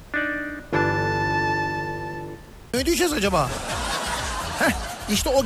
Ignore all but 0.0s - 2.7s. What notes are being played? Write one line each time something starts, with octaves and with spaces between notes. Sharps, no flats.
D4 D#4 D5
G1 E3 D4 A5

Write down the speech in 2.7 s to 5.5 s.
ödeyeceğiz acaba? Heh, işte o